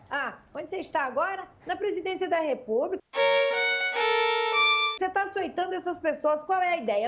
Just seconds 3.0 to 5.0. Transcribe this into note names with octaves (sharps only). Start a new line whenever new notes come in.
A#4 C#5
F#5
A4 A#4
D6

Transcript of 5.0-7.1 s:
Você está açoitando essas pessoas. Qual é a ideia?